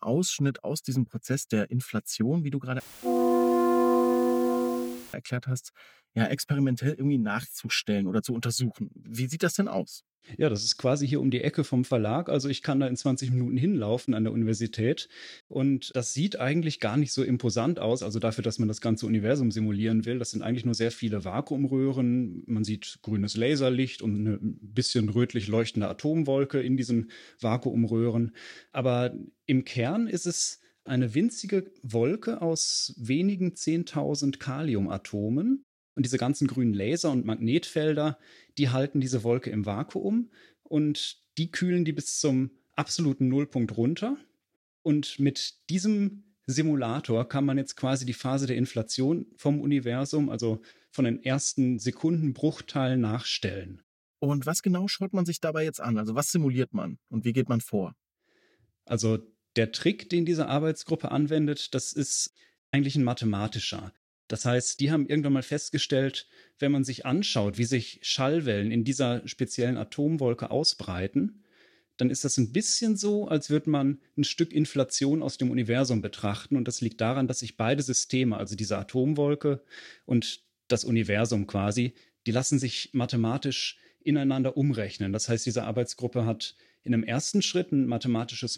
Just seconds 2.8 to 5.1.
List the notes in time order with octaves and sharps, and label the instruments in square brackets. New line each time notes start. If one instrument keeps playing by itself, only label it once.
[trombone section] B3 F4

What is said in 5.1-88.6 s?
erklärt hast, ja, experimentell irgendwie nachzustellen oder zu untersuchen. Wie sieht das denn aus? Ja, das ist quasi hier um die Ecke vom Verlag. Also ich kann da in 20 Minuten hinlaufen an der Universität. Und das sieht eigentlich gar nicht so imposant aus. Also dafür, dass man das ganze Universum simulieren will. Das sind eigentlich nur sehr viele Vakuumröhren. Man sieht grünes Laserlicht und eine bisschen rötlich leuchtende Atomwolke in diesen Vakuumröhren. Aber im Kern ist es eine winzige Wolke aus wenigen 10.000 Kaliumatomen und diese ganzen grünen Laser und Magnetfelder, die halten diese Wolke im Vakuum und die kühlen die bis zum absoluten Nullpunkt runter. Und mit diesem Simulator kann man jetzt quasi die Phase der Inflation vom Universum, also von den ersten Sekundenbruchteilen nachstellen. Und was genau schaut man sich dabei jetzt an? Also was simuliert man und wie geht man vor? Also der Trick, den diese Arbeitsgruppe anwendet, das ist eigentlich ein mathematischer. Das heißt, die haben irgendwann mal festgestellt, wenn man sich anschaut, wie sich Schallwellen in dieser speziellen Atomwolke ausbreiten, dann ist das ein bisschen so, als würde man ein Stück Inflation aus dem Universum betrachten. Und das liegt daran, dass sich beide Systeme, also diese Atomwolke und das Universum quasi, die lassen sich mathematisch ineinander umrechnen. Das heißt, diese Arbeitsgruppe hat in einem ersten Schritt ein mathematisches